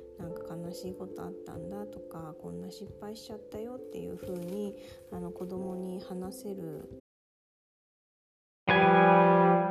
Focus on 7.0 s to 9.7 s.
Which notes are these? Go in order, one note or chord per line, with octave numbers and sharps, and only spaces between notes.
F3 G3 B4 G#5